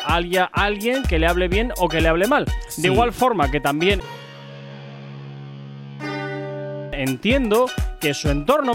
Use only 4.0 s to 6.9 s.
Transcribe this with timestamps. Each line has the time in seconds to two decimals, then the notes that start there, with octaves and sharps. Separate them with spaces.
4.01 C#2 A#4 C#5
6.00 D4 G4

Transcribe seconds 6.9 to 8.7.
entiendo que su entorno